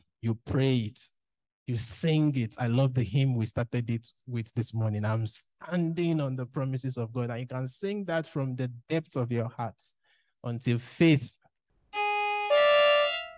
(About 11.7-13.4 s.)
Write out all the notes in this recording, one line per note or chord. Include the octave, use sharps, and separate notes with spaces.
G#4
D5 E5 F5